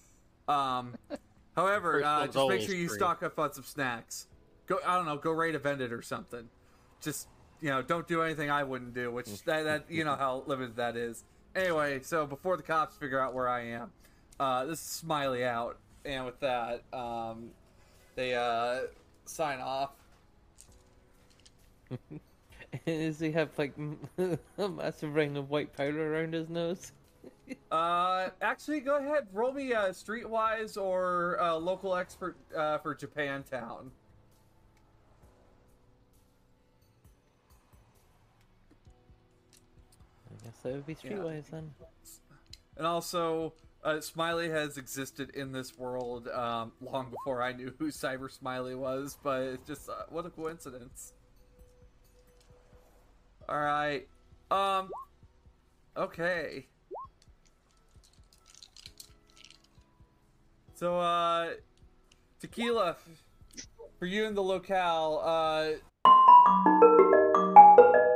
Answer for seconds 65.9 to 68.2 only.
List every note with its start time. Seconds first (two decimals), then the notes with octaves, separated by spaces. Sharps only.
66.05 C6
66.28 B5
66.46 D6
66.66 D#4
66.82 A#4
66.99 G4
67.13 D#5
67.35 D6
67.56 G#5
67.78 B4
67.94 D#5